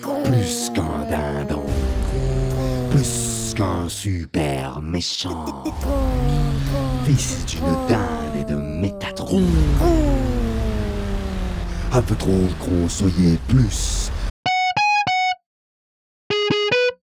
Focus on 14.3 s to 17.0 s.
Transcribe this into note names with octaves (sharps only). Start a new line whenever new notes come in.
F#5
G#5
F#5
G#4
G#4
B4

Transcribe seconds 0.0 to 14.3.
Plus qu'un dindon. Plus qu'un super méchant. Fils d'une dinde et de Métatron. Un peu trop gros, soyez plus